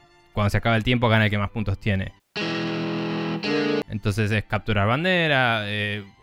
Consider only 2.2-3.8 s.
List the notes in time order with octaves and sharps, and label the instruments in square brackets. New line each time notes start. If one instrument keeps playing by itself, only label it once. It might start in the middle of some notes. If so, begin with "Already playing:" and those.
[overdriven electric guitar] E3 G#3
[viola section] D3 A#3 [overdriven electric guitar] G#3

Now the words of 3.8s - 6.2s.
Entonces es capturar bandera, eh,